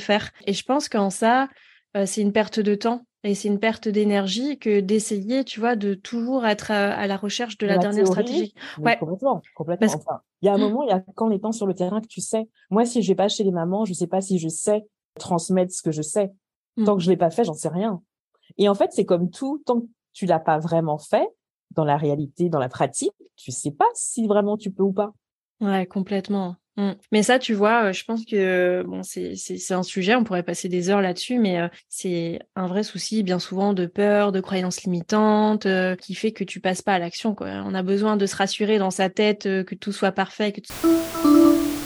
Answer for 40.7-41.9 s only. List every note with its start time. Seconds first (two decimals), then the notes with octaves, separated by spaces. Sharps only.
40.84 E4
41.14 E4
41.24 D4
41.34 E4
41.45 D4